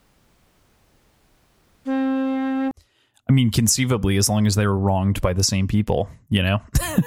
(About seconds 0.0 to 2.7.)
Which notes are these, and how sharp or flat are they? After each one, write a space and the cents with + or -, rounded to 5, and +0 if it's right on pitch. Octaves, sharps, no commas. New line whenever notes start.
C4 +25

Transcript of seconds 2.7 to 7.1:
I mean, conceivably, as long as they were wronged by the same people, you know?